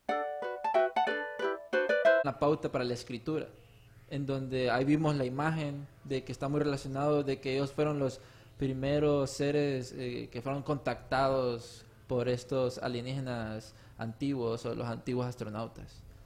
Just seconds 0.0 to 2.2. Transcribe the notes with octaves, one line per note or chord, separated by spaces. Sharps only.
D4 A4 D5 F#5
F#4 B4
A5
F#4 B4 E5 G5
F#5 A5
D4 F#4 A4 B4 D5
E4 G4 B4
D4 F#4 B4 C5
B4 D5
E4 B4 C5 E5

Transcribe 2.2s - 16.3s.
la pauta para la escritura, en donde ahí vimos la imagen de que está muy relacionado de que ellos fueron los primeros seres eh, que fueron contactados por estos alienígenas antiguos o los antiguos astronautas.